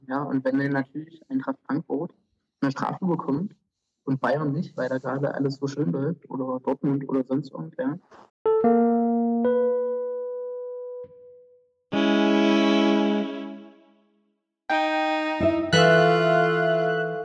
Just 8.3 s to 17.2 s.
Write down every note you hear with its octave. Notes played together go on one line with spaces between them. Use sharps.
A4
A#3
B4
G#3 C#4 E4
D#4 G5
E4 E5
E3 F4 A4 E5 F5 C#6 F#6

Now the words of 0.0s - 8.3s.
Ja? Und wenn dann natürlich Eintracht Frankfurt eine Strafe bekommt und Bayern nicht, weil da gerade alles so schön läuft, oder Dortmund oder sonst irgendwer,